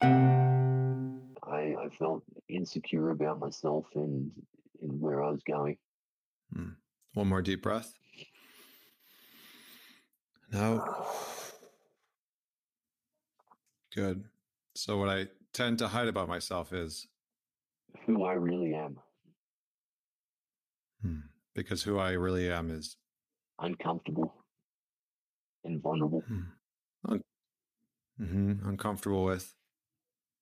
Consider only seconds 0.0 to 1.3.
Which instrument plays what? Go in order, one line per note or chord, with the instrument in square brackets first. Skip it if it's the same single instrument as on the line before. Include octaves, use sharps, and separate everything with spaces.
[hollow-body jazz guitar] C3 F#5